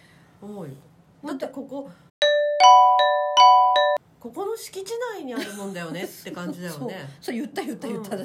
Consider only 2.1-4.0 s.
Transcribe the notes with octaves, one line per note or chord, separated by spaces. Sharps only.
D5
F#5 B5
D5
F#5 B5
D5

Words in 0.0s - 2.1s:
思うよ。だってここ